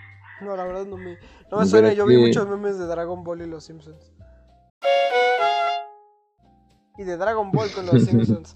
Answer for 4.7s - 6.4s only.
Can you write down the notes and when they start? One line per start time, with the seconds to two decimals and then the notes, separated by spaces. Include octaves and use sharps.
4.84 C#5 F5
5.12 B4 F#5
5.40 G#4 F5